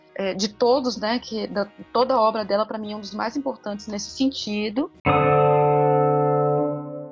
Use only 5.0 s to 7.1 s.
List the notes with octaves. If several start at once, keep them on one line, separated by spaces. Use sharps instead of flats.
D3 C4 D4 D#6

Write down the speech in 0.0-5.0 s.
é, de todos, né, que da, toda a obra dela para mim é um dos mais importantes nesse sentido.